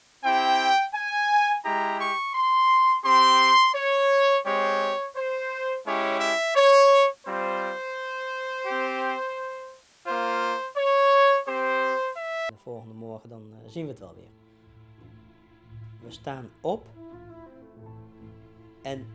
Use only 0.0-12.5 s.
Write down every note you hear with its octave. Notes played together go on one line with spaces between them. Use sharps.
C4 E4 G4 G5
G#5
G#3 E4 G4 A#5
C#6
C6
C4 G4 C6
C#5
G#3 C4 G4 C#5
C5
G#3 C#4 E4 G4 C#5
E5
C#5
G3 C4 F4 C5
C4 G4
A#3 F4 C5
C#5
C4 G4 C5
E5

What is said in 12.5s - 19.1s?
de volgende morgen dan eh, zien we het wel weer. We staan op en